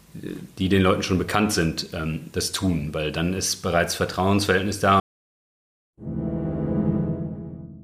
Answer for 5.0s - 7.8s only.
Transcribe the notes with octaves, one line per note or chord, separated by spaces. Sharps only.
F1 D2 D#3 E3 G#3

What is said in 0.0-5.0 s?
die den Leuten schon bekannt sind, ähm, das tun, weil dann ist bereits Vertrauensverhältnis da